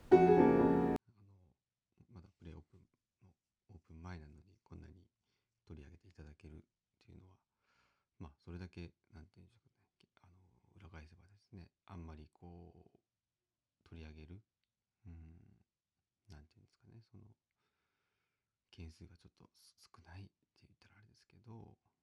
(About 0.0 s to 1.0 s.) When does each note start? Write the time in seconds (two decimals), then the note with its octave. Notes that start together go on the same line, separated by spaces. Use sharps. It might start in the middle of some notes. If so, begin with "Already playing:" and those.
0.11 F2 F#4
0.27 G#4
0.36 C#3 F3 A#3
0.60 F2